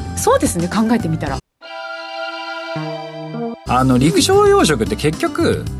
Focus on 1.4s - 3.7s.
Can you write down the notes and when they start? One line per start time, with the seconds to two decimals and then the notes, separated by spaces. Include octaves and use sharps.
1.62 E4 G5 F6
2.76 D#3
3.34 A#3